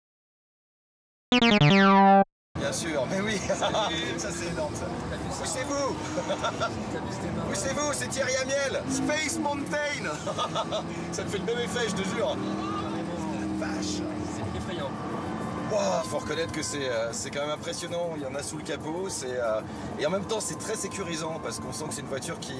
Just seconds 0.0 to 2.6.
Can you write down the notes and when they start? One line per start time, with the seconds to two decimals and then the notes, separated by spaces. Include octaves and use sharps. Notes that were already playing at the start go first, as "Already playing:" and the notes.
1.32 B3
1.42 A#3
1.51 G#3
1.61 D3
1.70 G3